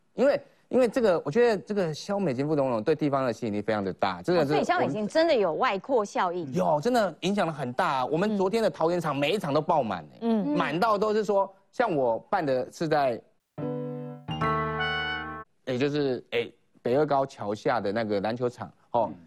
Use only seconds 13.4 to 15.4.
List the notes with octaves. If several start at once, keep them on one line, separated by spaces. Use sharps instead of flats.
D3 B3
D#2 F7
D#2 A3 B6
F#5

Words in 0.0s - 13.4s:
因为因为这个，我觉得这个肖美琴副总统对地方的吸引力非常的大，这个哦是我们所以萧美琴真的有外扩效应。有，真的影响了很大。我们昨天的桃园场每一场都爆满、嗯，满到都是说，像我办的是在，